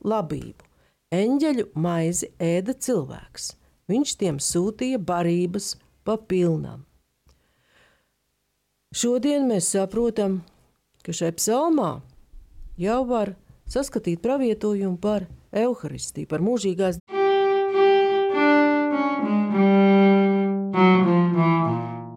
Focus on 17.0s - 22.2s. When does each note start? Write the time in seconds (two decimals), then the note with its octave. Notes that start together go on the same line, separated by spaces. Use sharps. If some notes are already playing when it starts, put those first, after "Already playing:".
17.11 G4
17.71 G4
18.31 D4
18.92 C#4
19.22 G#3
19.53 G3
20.74 F#3
21.04 F3
21.35 E3
21.65 A#2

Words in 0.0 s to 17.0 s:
labību. Eņģeļu maizi ēda cilvēks. Viņš tiem sūtīja barības pa pilnam. Šodien mēs saprotam, ka šai psalmā jau var saskatīt pravietojumu par evaharistiju, par mūžīgās